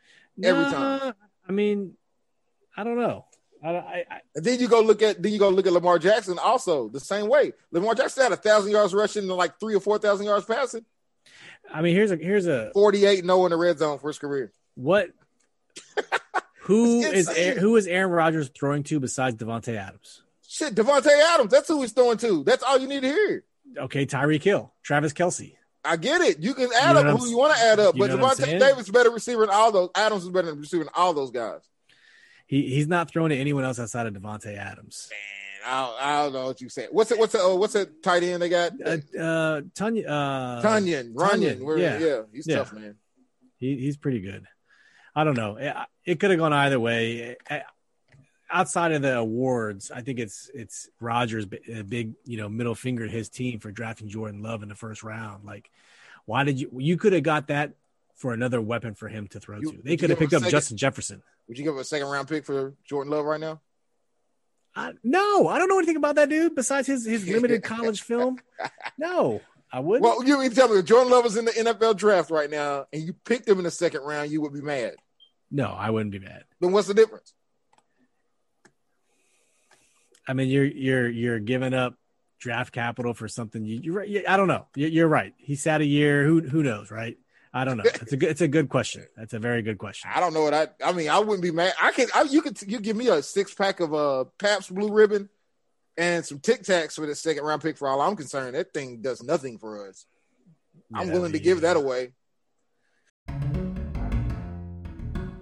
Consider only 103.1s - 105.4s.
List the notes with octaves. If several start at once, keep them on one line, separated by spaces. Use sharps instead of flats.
C#3
D3
F#3
D2
G1
A#1
F2
E4
D#1
F#3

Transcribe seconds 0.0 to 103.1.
Every time. I mean, I don't know. I, I, I And then you go look at then you go look at Lamar Jackson also the same way. Lamar Jackson had a thousand yards rushing and like three or four thousand yards passing. I mean, here's a here's a 48 no oh in the red zone for his career. what? Who is who is Aaron Rodgers throwing to besides Davante Adams? Shit, Davante Adams. That's who he's throwing to. That's all you need to hear. Okay, Tyreek Hill, Travis Kelce. I get it. You can You add know up who you want to add up, but Davante? Davis is better receiver than all those. Adams is better than receiver than all those guys. He he's not throwing to anyone else outside of Davante Adams. Man, I don't, I don't know what you said. What's it? What's it? Oh, what's that tight end they got? Uh, uh Tanya, uh, Tunyon, Runyon. Tunyon, yeah. yeah. he's Yeah. tough, man. he, he's pretty good. I don't know. It, it could have gone either way. Outside of the awards, I think it's it's Rodgers a big you know middle finger to his team for drafting Jordan Love in the first round. Like, why did you you could have got that for another weapon for him to throw You- to? They could have picked up? Justin Jefferson. Would you give a second round pick for Jordan Love right now? I, no, I don't know anything about that dude besides his his limited college film. No, I wouldn't. Well, you mean tell me if Jordan Love is in the NFL draft right now and you picked him in the second round, you would be mad. no, I wouldn't be mad. Then what's the difference? I mean, you're you're you're giving up draft capital for something you you're right. I don't know. You're, you're right. He sat a year. Who who knows, right? I don't know. It's a good. It's a good question. That's a very good question. I don't know what I. I mean, I wouldn't be mad. I can. I, you could. You give me a six pack of uh Pabst Blue Ribbon and some Tic Tacs for the second round pick. For all I'm concerned, that thing does nothing for us. I'm Yeah, willing to the, give that away.